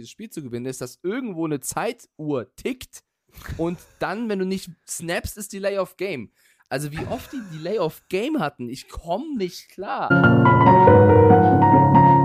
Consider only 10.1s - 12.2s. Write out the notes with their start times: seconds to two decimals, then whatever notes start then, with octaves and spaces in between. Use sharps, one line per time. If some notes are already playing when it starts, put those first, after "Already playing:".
Already playing: C#3 F3 F6
10.24 A#2 F6
10.45 C#4 B5
10.61 B5
10.66 F#3 A#5
10.87 G#2 B4
11.09 G#2 A#4
11.30 F3 F#5
11.52 C#3
11.62 A#5
11.73 C#3
11.94 F3 A#5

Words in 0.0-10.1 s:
dieses Spiel zu gewinnen, ist, dass irgendwo eine Zeituhr tickt und dann, wenn du nicht snaps, ist Delay of Game. Also wie oft die Delay of Game hatten, ich komme nicht klar.